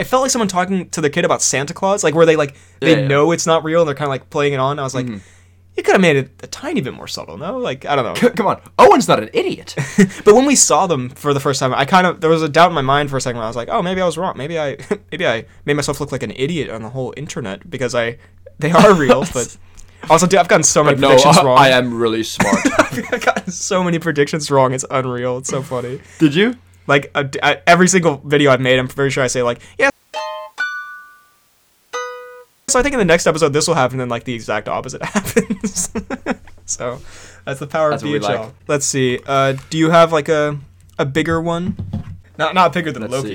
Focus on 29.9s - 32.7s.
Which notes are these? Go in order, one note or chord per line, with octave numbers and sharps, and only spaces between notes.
D#5 A5 C6
D6 F#6
B4 D#6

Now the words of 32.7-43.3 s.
So I think in the next episode this will happen, and like the exact opposite happens. so that's the power That's of we like. Let's see. Uh, do you have like a a bigger one? Not not bigger than Let's Loki, see.